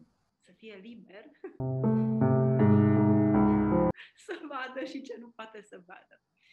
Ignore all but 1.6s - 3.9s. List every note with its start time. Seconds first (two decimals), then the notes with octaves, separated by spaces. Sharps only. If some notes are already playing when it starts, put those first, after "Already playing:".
Already playing: C3
1.84 A3
2.21 C3
2.59 G#2
2.96 G#2
3.34 C#2
3.72 F3